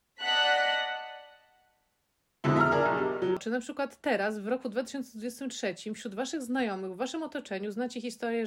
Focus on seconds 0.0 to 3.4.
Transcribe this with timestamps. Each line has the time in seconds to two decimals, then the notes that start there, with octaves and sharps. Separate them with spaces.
0.20 D5 D#5 F#5 A5 F#6 B6
2.44 F2 B2 D3 G#3 E4
2.56 E5 A#5 F6
2.71 D4 G#4 A#4
2.86 B1
2.97 G3
3.22 F#3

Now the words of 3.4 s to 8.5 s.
Czy na przykład teraz, w roku 2023, wśród waszych znajomych, w waszym otoczeniu znacie historię,